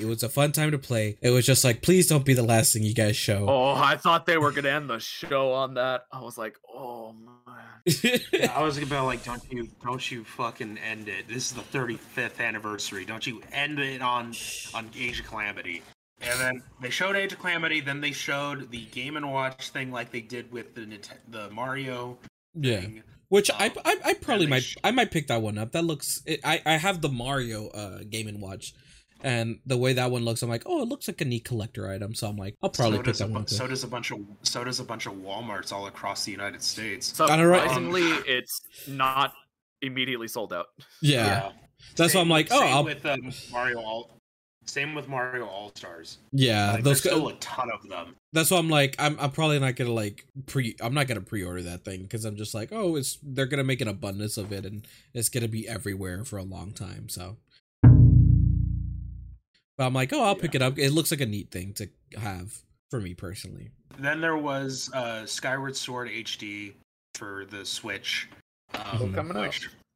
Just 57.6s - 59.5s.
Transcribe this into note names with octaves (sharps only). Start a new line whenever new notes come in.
A#1 F2 B2 D3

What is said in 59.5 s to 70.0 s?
but I'm like, oh, I'll pick it up. It looks like a neat thing to have for me personally. Then there was uh, Skyward Sword HD for the Switch. Um, Still coming out.